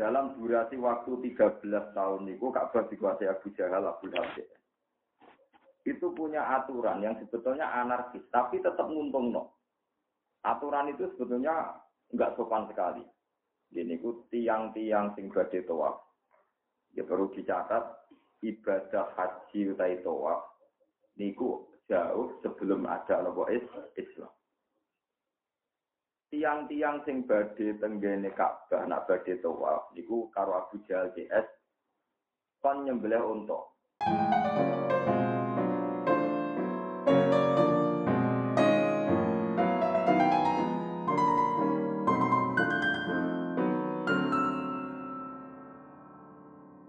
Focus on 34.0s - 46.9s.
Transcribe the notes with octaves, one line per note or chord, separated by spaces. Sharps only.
G#5
A2 E3 G#3 G5
G5
F#5
D5
C#3 F#3 A#3 C#4 F4 D5
D5
C5
B2 G#3 C4 F4
F#3 B3 D4 F4
E3 A3 D4 F4 C5
F#3 B3 E4
C#3 F#3 A#3 C#4 C#5
D5
D3 F3 A#3 D5
B2 G#3 C4
D#3 G#3 C#4 F4 D#5
A2 F3 A#3 C#4
F#3 B3 E4 F5
E5
E5
D#3 F#3 B3 E4 F5
G5
G#5
A#5
F3 G#3 B3
D3 F#3 A#3 D4 C6
B5
A#5
B5
D#3 G3 A#3 C#4
B2 F#3 A3 C4 D#4 C6
B5
C6
C6
E3 A3 D4 F4 F#6
G6
G6
G6
F3 A3 C4 D#4
D#3 F#3 B3
D3 F#3 A3 C4 F6
E6